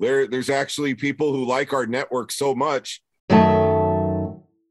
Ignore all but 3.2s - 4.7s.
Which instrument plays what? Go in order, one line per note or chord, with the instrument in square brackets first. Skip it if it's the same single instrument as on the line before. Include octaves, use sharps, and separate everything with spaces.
[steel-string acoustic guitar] F#2 D#3 F#3 A3 E5 A5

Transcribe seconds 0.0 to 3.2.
There, there's actually people who like our network so much